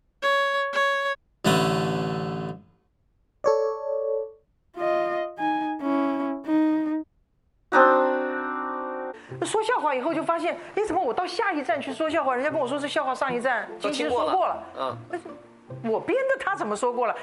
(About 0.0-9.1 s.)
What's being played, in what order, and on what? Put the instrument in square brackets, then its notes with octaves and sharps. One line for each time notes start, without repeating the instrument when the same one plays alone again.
[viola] C#5
C#5
[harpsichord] A1 D3 A3 C#4 B4 D#6
[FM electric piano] A4 C#5 D5
[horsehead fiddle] F4 D#5
D#4 G#5
C#4 E4
D#4
[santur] C4 D4 D#4 F#4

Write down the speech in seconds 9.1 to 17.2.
说笑话以后就发现，哎，怎么我到下一站去说笑话，人家跟我说这笑话上一站都金星听过了说过了，嗯但是我编的他怎么说过了？